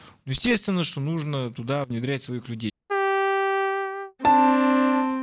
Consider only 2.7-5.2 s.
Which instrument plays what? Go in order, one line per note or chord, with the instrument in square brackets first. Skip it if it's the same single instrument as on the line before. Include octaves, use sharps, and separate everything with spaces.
[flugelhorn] G4
[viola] C4 [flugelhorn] D4 [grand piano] A5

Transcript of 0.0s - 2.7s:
Ну, естественно, что нужно туда внедрять своих людей.